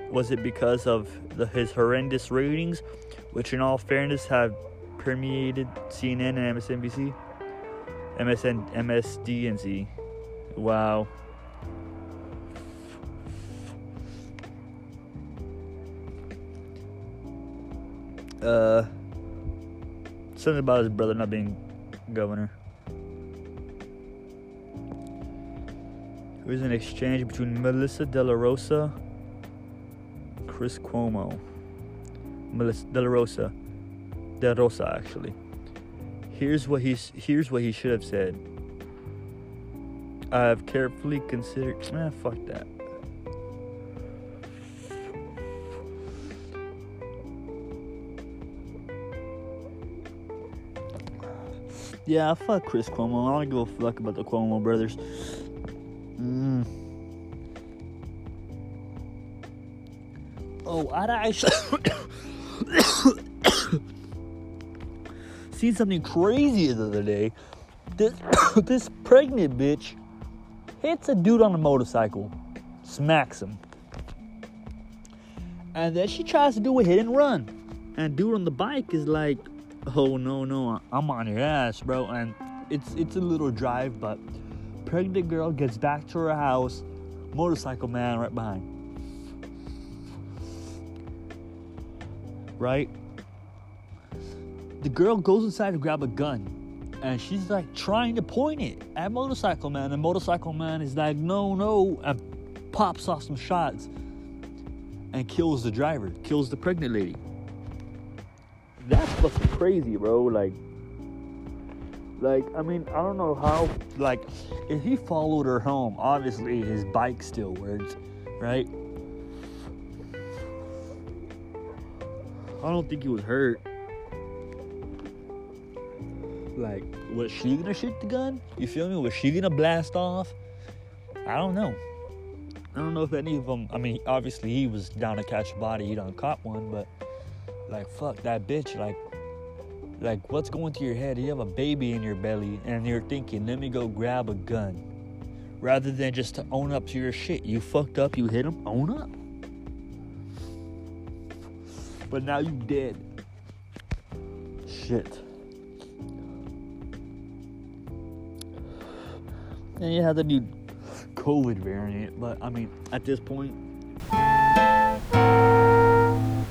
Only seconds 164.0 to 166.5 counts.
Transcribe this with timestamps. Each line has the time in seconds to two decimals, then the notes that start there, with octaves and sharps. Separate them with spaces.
164.13 C#3 A3 A5
164.56 A3 C5 E5
165.13 A2 C4 A#4 F#5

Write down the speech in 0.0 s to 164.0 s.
was it because of the, his horrendous ratings, which in all fairness have permeated CNN and MSNBC, MSN, MSDNC. Wow. Uh, something about his brother not being governor. It was an exchange between Melissa De La Rosa, Chris Cuomo. Melissa De La Rosa De Rosa actually. Here's what he's here's what he should have said. I have carefully considered man, fuck that. Yeah, I fuck Chris Cuomo. I don't give a fuck about the Cuomo brothers. Mm. Oh, I'd actually seen something crazy the other day. This, this pregnant bitch hits a dude on a motorcycle, smacks him. And then she tries to do a hit and run. And dude on the bike is like, oh no, no, I'm on your ass, bro. And it's it's a little drive, but pregnant girl gets back to her house, motorcycle man right behind. Right? The girl goes inside to grab a gun and she's like trying to point it at motorcycle man and motorcycle man is like no no and pops off some shots and kills the driver kills the pregnant lady. That's fucking crazy bro like like i mean i don't know how like if he followed her home obviously his bike still works right? I don't think he was hurt like, was she gonna shoot the gun? You feel me? Was she gonna blast off? I don't know. I don't know if any of them. I mean, obviously he was down to catch a body. He done caught one, but like, fuck that bitch. Like, like what's going through your head? You have a baby in your belly, and you're thinking, let me go grab a gun, rather than just to own up to your shit. You fucked up. You hit him. Own up. But now you dead. Shit. And you have the new COVID variant, but I mean, at this point,